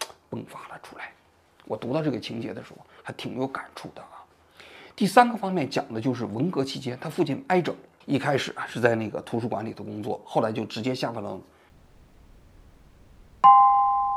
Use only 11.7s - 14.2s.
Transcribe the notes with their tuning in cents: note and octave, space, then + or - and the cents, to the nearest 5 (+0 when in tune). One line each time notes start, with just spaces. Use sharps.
G5 +45 C6 -15